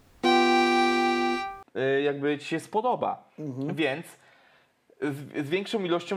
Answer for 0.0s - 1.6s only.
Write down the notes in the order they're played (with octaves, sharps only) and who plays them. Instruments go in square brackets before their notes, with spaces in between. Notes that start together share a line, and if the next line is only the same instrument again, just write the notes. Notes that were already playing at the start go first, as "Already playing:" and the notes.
[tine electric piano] B3 F4 [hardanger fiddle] G4 G5